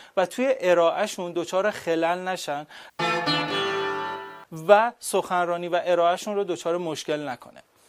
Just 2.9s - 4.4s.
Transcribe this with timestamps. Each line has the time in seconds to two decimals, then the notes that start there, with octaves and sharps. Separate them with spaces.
2.99 E3 A3 F4
3.26 D#2 D4
3.48 A2 G3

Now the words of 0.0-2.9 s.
و توی ارائهشون دچار خلل نشن